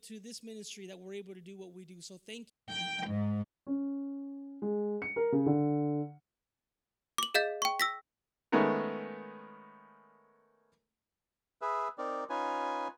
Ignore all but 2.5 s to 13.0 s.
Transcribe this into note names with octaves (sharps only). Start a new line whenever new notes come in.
G5
G#2
C#4
G#3
C#7
A#4
C#3
D3
D6 F#7
G#4 D#5 F5 G6 A6 B6
G5 C#6
E6 A#6 B6
D#3 G#3 A3 B3 C#4 A#4
G#4 B4 E5
C4 D#4 A#4 D5
C#4 D#4 F4 B4 G#5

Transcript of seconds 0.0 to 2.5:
to this ministry that we're able to do what we do. So thank